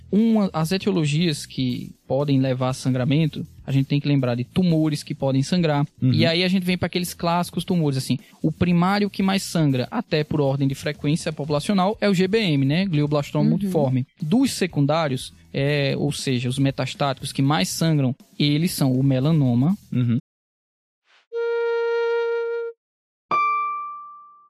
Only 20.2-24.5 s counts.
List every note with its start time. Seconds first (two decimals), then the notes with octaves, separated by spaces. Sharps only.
21.33 A#4
23.31 D6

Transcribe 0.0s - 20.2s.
Uma, as etiologias que podem levar a sangramento, a gente tem que lembrar de tumores que podem sangrar. Uhum. E aí a gente vem para aqueles clássicos tumores, assim. O primário que mais sangra, até por ordem de frequência populacional, é o GBM, né? Glioblastoma uhum. multiforme. Dos secundários, é, ou seja, os metastáticos que mais sangram, eles são o melanoma, uhum.